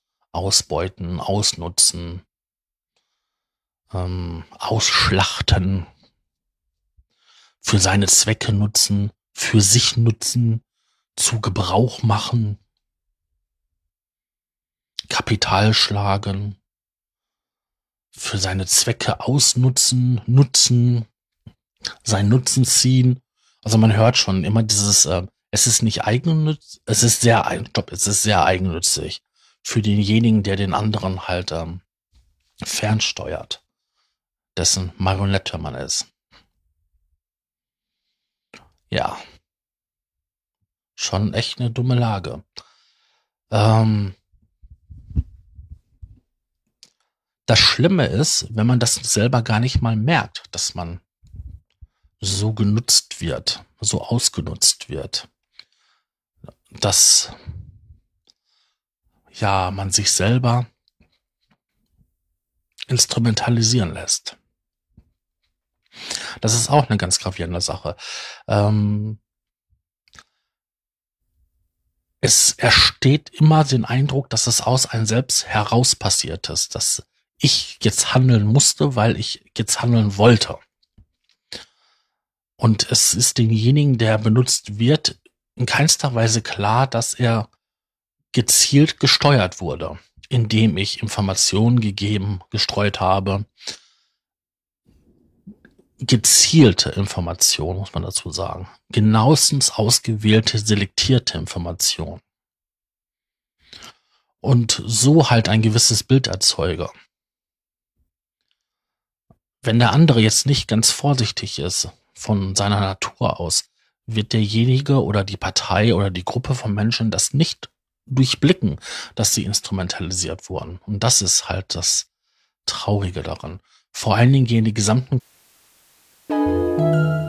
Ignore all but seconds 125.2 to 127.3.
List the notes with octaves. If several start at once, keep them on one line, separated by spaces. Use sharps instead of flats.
D4 A4 B4 D#5 G#5
F2 F4
D#3 E5
F6